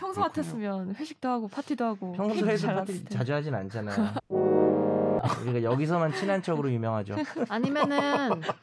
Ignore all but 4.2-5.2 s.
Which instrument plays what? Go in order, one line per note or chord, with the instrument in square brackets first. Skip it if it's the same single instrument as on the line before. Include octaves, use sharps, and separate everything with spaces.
[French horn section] G#2 D#3 G3 A#3 F#4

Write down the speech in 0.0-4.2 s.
평소 그렇군요. 같았으면 회식도 하고 파티도 하고. 평소에도 잘 파티. 자주 하진 않잖아요.